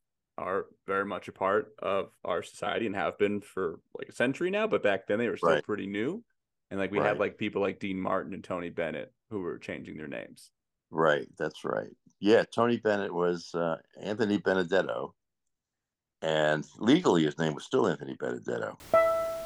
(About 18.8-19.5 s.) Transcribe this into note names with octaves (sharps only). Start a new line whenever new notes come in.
E5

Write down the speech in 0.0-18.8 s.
are very much a part of our society and have been for like a century now. But back then they were still right. pretty new, and like we right. had like people like Dean Martin and Tony Bennett who were changing their names. Right, that's right. Yeah, Tony Bennett was uh, Anthony Benedetto, and legally his name was still Anthony Benedetto.